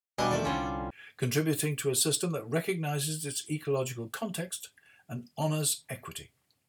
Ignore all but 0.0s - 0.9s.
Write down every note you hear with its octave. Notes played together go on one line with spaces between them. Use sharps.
G2 B2 G3 D4 D#5 G#5 D6
E2 C3 D#3 F3 A3 D5
C2 D3 G3 C#4 F4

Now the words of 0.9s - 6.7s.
contributing to a system that recognizes its ecological context and honors equity.